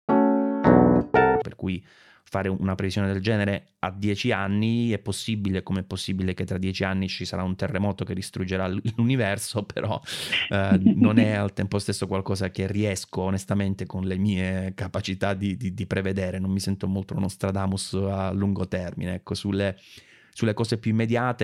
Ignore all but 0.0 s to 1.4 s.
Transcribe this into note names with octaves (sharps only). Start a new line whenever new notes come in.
A3 C#4 F#4
B1 E2 F#3 D4
C2 A4 A#4 F#5 A5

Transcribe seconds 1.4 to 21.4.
Per cui fare una previsione del genere a dieci anni è possibile, come è possibile che tra dieci anni ci sarà un terremoto che distruggerà l'universo, però eh, non è al tempo stesso qualcosa che riesco onestamente con le mie capacità di, di, di prevedere, non mi sento molto uno Stradamus a lungo termine, ecco, sulle sulle cose più immediate,